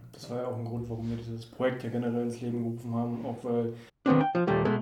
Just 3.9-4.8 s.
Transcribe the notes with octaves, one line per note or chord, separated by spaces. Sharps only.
D#3 B3 C4 D4
G5
F3
D#2 A#2 G3 A3
B2 G#3 A3